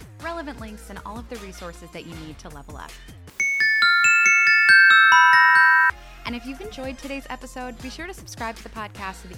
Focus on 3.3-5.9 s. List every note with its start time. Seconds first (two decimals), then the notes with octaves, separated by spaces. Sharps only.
3.40 C#7
3.60 A6
3.82 F6
4.04 E7
4.26 C#7
4.47 A6
4.69 G6
4.90 E6
5.12 B5
5.33 A#6
5.55 G6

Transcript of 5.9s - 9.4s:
And if you've enjoyed today's episode, be sure to subscribe to the podcast so that